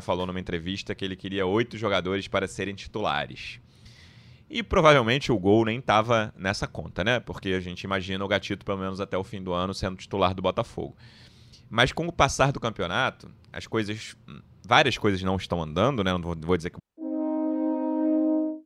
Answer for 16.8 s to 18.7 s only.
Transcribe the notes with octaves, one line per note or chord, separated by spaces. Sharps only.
C4 D#4